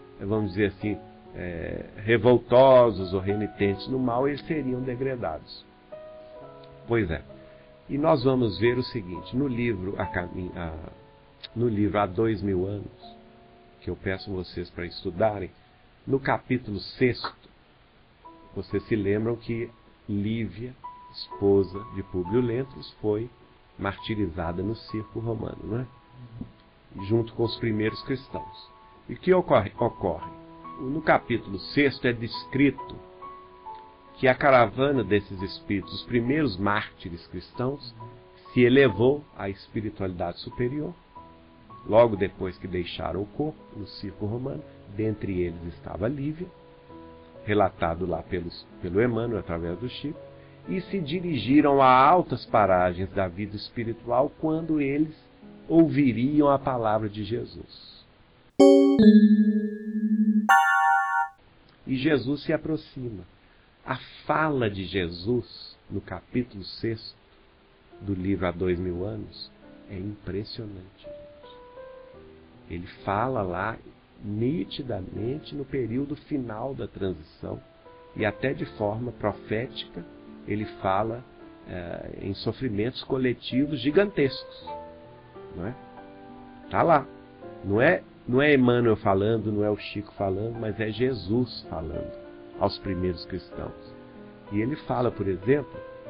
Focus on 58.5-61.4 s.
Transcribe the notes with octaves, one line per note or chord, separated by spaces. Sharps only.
C#4 G4 C#5
G#3 A3
G5 A#5 C#6 F6 F#6 A6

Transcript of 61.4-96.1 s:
E Jesus se aproxima. A fala de Jesus, no capítulo 6 do livro Há Dois Mil Anos, é impressionante. Ele fala lá nitidamente no período final da transição e até de forma profética ele fala eh, em sofrimentos coletivos gigantescos, não é? Tá lá, não é não é Emmanuel falando, não é o Chico falando, mas é Jesus falando aos primeiros cristãos. E ele fala, por exemplo,